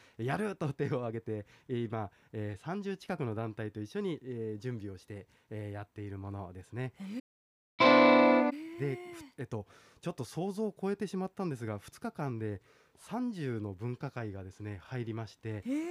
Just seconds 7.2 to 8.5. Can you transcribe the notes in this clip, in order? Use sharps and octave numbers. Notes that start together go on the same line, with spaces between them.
B3 D4 E4 C5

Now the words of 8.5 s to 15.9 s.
で、えっと、ちょっと想像を超えてしまったんですが2日間間で 30の分科会がですね入りまして